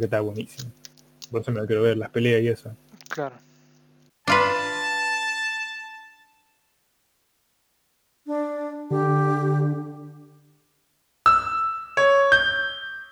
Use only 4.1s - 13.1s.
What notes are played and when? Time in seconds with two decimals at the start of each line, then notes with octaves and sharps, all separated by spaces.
4.27 D4 F4 B4 A5
8.27 D4
8.91 D3 G4
11.26 E6
11.97 C#5
12.32 G6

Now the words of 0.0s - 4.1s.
estaba buenísimo. Por eso me lo quiero ver, las peleas y eso. Claro.